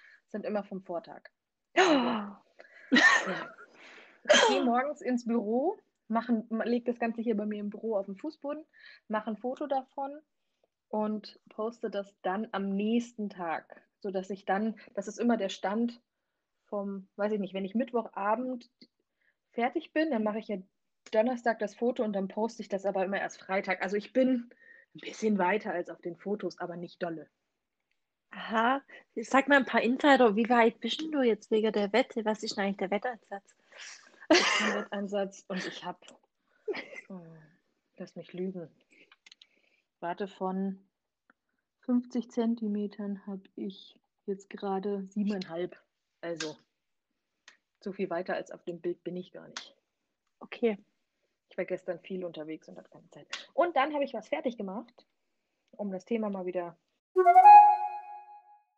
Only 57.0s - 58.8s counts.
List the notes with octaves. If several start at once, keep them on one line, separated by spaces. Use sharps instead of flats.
F#4
F5
F#5
G#5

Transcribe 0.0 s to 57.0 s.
sind immer vom Vortag. Ja. Ich gehe morgens ins Büro, machen, lege das Ganze hier bei mir im Büro auf dem Fußboden, mache ein Foto davon und poste das dann am nächsten Tag, sodass ich dann, das ist immer der Stand vom, weiß ich nicht, wenn ich Mittwochabend fertig bin, dann mache ich ja Donnerstag das Foto und dann poste ich das aber immer erst Freitag. Also ich bin ein bisschen weiter als auf den Fotos, aber nicht dolle. Aha, sag mal ein paar Insider, wie weit bist du jetzt wegen der Wette? Was ist eigentlich der Wetteinsatz? Der Wetteinsatz und ich habe, oh, lass mich lügen, warte, von 50 Zentimetern habe ich jetzt gerade siebeneinhalb. Also so viel weiter als auf dem Bild bin ich gar nicht. Okay. Ich war gestern viel unterwegs und hatte keine Zeit. Und dann habe ich was fertig gemacht, um das Thema mal wieder